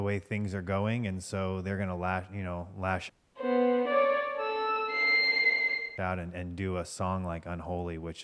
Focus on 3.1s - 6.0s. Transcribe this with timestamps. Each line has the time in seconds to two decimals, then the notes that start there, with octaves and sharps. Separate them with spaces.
3.39 B3 C5
3.87 C#5 D5
4.37 A4 E6
4.91 C7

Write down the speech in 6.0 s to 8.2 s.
out and, and do a song like "Unholy," which